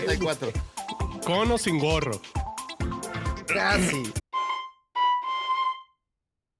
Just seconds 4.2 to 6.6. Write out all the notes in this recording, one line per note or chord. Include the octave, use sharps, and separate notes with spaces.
C6
B5
C6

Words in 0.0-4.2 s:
84. Con o sin gorro. Casi.